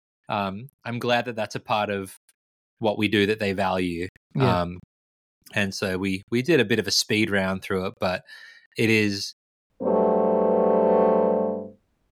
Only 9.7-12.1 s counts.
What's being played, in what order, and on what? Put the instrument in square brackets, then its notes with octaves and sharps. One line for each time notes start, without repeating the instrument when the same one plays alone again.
[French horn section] G2 F#3 G3 A3 B3 C5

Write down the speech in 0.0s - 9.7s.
um, I'm glad that that's a part of what we do that they value." Yeah. Um, and so we we did a bit of a speed round through it, but it is